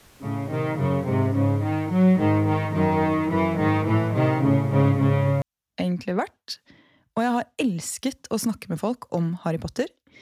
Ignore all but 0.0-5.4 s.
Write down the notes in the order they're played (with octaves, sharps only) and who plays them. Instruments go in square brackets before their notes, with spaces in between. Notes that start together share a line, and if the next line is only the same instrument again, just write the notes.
[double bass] A2 [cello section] C#3
[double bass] C3 [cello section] D#3
[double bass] F#2 [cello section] C#3
[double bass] G#2 [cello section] C3
[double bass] G#2 [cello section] C#3
[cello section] D#3
F#3
[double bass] G#2 [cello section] D#3
[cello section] D#3
[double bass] F#2 [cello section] D#3
[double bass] F#2 [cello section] E3
[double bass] G#2 [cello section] D#3
[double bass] A2 [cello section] E3
[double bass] C3 [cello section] D#3
[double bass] A2 [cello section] C#3
[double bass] G#2 [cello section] C#3
[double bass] G#2 [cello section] C#3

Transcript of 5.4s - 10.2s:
egentlig vært. Og jeg har elsket å snakke med folk om Harry Potter.